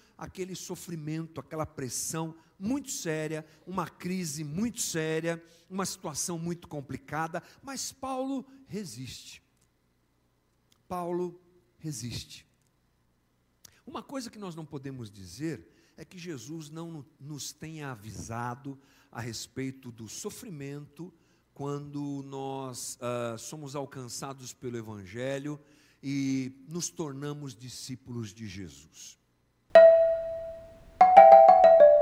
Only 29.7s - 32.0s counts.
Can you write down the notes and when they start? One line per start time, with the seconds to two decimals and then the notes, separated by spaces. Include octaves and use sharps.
29.75 E5
31.01 F#5
31.17 E5 G5
31.32 E5 G5
31.49 F#5
31.64 E5
31.80 D5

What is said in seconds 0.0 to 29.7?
aquele sofrimento, aquela pressão muito séria, uma crise muito séria, uma situação muito complicada, mas Paulo resiste. Paulo resiste. Uma coisa que nós não podemos dizer é que Jesus não nos tenha avisado a respeito do sofrimento quando nós uh, somos alcançados pelo Evangelho e nos tornamos discípulos de Jesus.